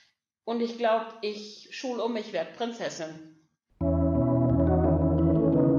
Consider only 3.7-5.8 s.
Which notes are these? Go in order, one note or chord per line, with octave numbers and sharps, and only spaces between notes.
E2 C#4 E4
B2
E2 C#4 E4
E4
D#4 F#4
D#3 C#4 E4
C#4 E4
E3 C#4 E4
A3 C#4
C#3 B3 D#4